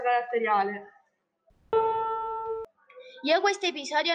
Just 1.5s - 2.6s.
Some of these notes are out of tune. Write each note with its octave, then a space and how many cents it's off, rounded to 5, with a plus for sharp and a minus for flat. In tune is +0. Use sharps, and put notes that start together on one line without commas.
A4 +25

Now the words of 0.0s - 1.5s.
caratteriale.